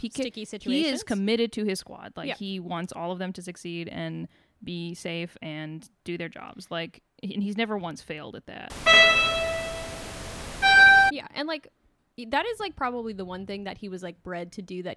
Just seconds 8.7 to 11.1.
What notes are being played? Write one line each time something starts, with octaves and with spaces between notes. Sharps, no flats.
E5
G5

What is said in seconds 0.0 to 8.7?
He ca- Sticky situations. he is committed to his squad. Like Yeah. he wants all of them to succeed and be safe and do their jobs. Like and he's never once failed at that.